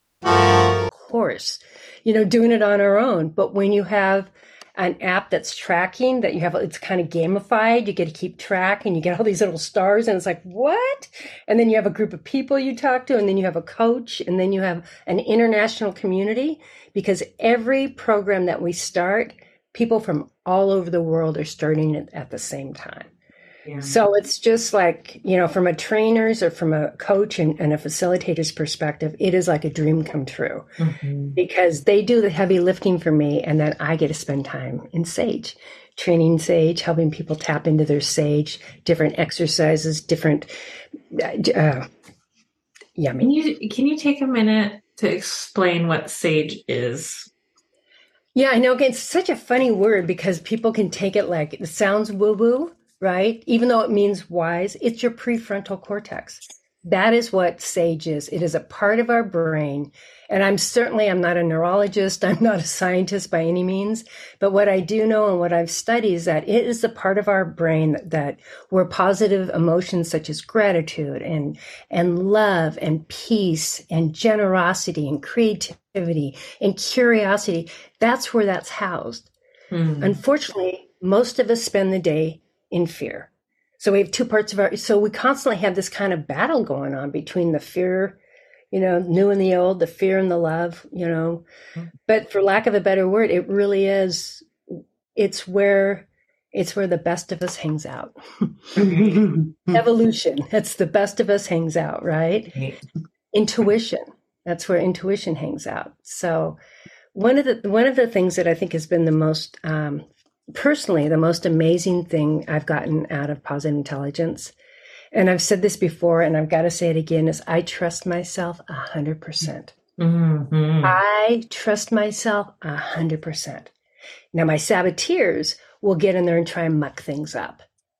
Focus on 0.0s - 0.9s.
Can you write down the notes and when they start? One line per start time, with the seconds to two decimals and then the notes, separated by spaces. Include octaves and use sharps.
0.25 G2 F3 A3 F#4 A#4